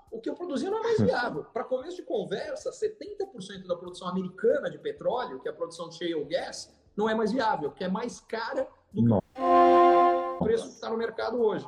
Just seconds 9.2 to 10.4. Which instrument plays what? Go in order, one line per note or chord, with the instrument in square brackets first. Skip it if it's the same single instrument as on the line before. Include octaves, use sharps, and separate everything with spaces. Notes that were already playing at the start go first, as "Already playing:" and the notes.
[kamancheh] C4 F4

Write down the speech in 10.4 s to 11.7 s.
o preço que está no mercado hoje.